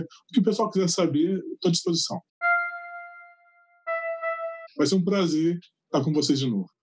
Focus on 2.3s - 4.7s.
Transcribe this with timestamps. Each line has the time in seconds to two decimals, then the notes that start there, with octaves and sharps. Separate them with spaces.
2.42 F5
3.87 E5
4.22 E5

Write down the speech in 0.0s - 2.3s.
O que o pessoal quiser saber, estou à disposição.